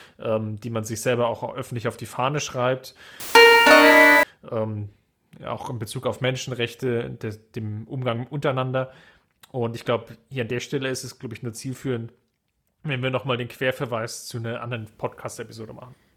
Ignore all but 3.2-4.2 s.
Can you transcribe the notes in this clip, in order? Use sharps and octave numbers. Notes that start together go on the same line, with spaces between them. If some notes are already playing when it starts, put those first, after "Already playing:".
A#4
D4 F#4 D#5
E4